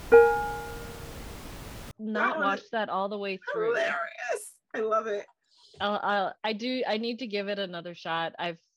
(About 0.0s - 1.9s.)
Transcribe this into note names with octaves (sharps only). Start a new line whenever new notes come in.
A#4 G#5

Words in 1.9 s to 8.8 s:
not that watched that all the way through. Hilarious! I love it. I'll, I'll, I do. I need to give it another shot. I've